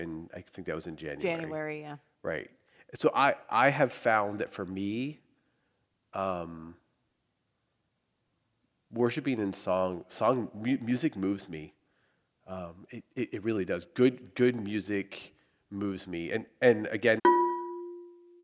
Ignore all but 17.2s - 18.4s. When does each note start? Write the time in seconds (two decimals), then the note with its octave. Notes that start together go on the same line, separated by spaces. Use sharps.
17.25 F4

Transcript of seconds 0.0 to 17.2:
and I think that was in January. January, yeah. Right. So I, I have found that for me, um, worshiping in song, song mu- music moves me. Um, it, it, it really does. Good, good music moves me. And, and again,